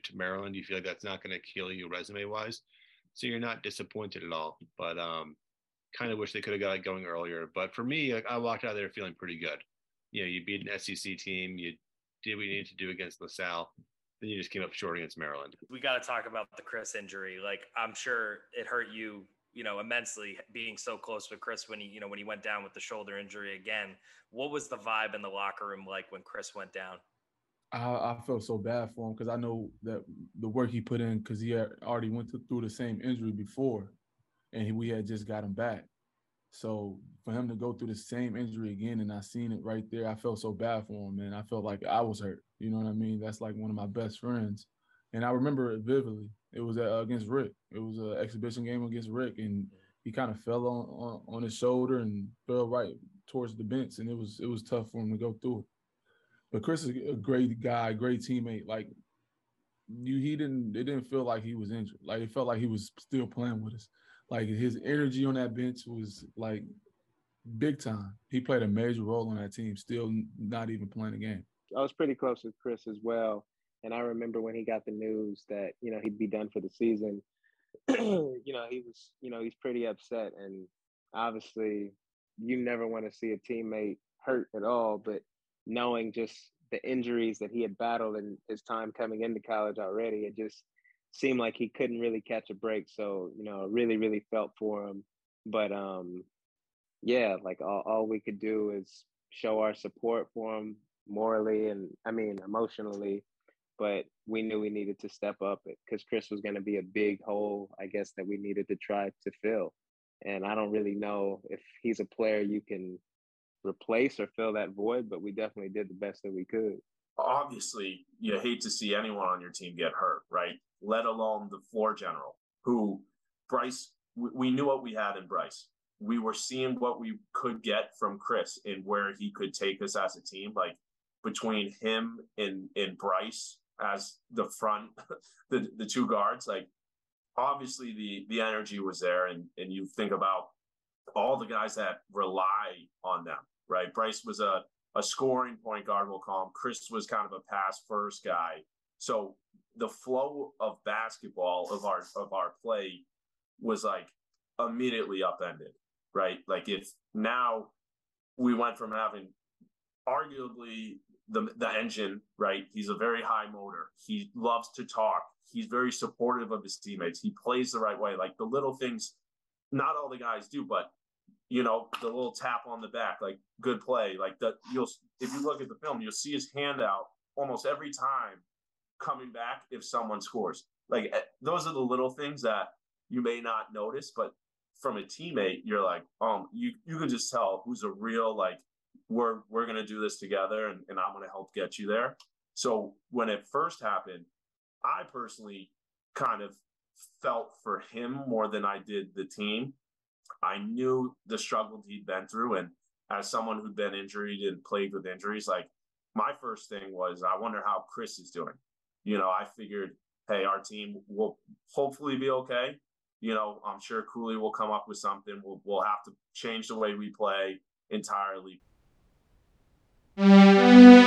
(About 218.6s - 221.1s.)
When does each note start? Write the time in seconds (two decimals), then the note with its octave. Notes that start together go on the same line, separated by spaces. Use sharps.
220.16 G3
220.55 B3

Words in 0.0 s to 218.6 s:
to Maryland. You feel like that's not going to kill you resume wise. So you're not disappointed at all. But um, kind of wish they could have got it going earlier. But for me, like, I walked out of there feeling pretty good. You know, you beat an SEC team, you did what you needed to do against LaSalle then you just came up short against Maryland. We got to talk about the Kris injury. Like I'm sure it hurt you, you know, immensely being so close with Kris when he, you know, when he went down with the shoulder injury again. What was the vibe in the locker room like when Kris went down? I, I felt so bad for him because I know that the work he put in because he already went through the same injury before, and he, we had just got him back. So for him to go through the same injury again and I seen it right there, I felt so bad for him, man. I felt like I was hurt. You know what I mean? That's like one of my best friends, and I remember it vividly. It was uh, against Rick. It was an exhibition game against Rick, and he kind of fell on, on, on his shoulder and fell right towards the bench, and it was it was tough for him to go through it. But Kris is a great guy, great teammate. Like you, he didn't. It didn't feel like he was injured. Like it felt like he was still playing with us. Like his energy on that bench was like big time. He played a major role on that team, still not even playing a game. I was pretty close with Kris as well. And I remember when he got the news that, you know, he'd be done for the season, you know, he was, you know, he's pretty upset. And obviously, you never want to see a teammate hurt at all. But knowing just the injuries that he had battled in his time coming into college already, it just seemed like he couldn't really catch a break. So, you know, really, really felt for him. But um, yeah, like all, all we could do is show our support for him morally and I mean emotionally, but we knew we needed to step up because Kris was going to be a big hole, I guess, that we needed to try to fill. And I don't really know if he's a player you can replace or fill that void, but we definitely did the best that we could. Obviously, you hate to see anyone on your team get hurt, right? Let alone the floor general, who Bryce, we knew what we had in Bryce. We were seeing what we could get from Kris and where he could take us as a team. Like between him and and Bryce as the front, the the two guards. Like obviously the the energy was there, and and you think about all the guys that rely on them, right? Bryce was a, a scoring point guard, we'll call him. Kris was kind of a pass first guy. So the flow of basketball of our of our play was like immediately upended, right? Like if now we went from having arguably the the engine, right? He's a very high motor. He loves to talk. He's very supportive of his teammates. He plays the right way. Like the little things, not all the guys do, but you know, the little tap on the back, like good play. Like that you'll if you look at the film, you'll see his hand out almost every time coming back if someone scores. Like eh, those are the little things that you may not notice, but from a teammate, you're like, um, you you can just tell who's a real like we're we're gonna do this together and, and I'm gonna help get you there. So when it first happened, I personally kind of felt for him more than I did the team. I knew the struggle he'd been through, and as someone who'd been injured and played with injuries, like my first thing was, I wonder how Kris is doing. You know, I figured, hey, our team will hopefully be okay. You know, I'm sure Cooley will come up with something. We'll we'll have to change the way we play entirely.